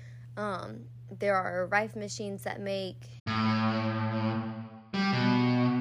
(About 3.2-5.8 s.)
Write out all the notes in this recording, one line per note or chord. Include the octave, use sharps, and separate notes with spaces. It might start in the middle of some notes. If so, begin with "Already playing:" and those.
A2
G3
B2